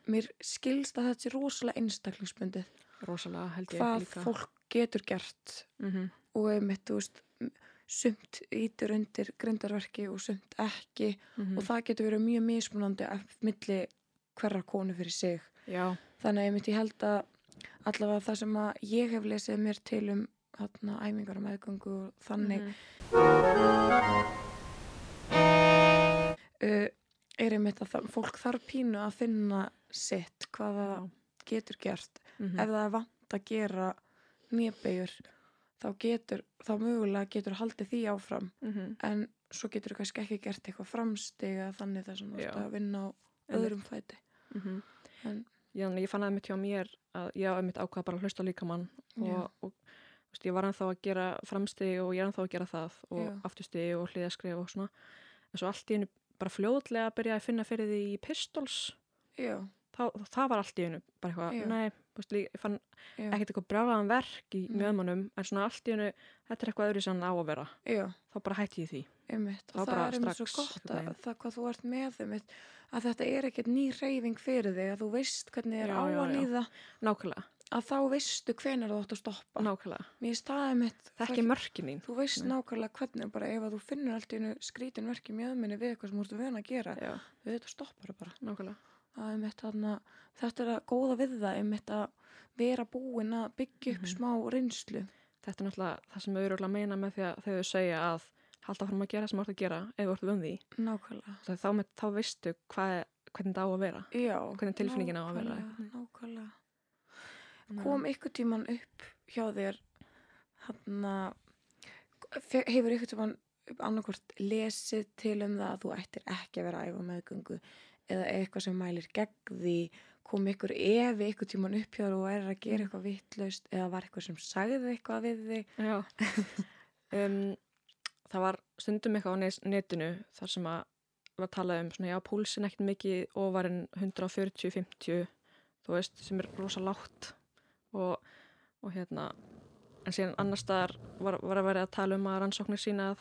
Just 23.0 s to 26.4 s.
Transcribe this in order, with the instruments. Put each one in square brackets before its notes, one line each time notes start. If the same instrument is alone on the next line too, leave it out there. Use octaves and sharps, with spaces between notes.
[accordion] D#2 F3 B3 F#4 A#4
F#3 A4 C#5
A2 A3 G#4 G6
B3 C#5 F5 F#5
G#2 A#5 C6
[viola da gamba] E3 D#4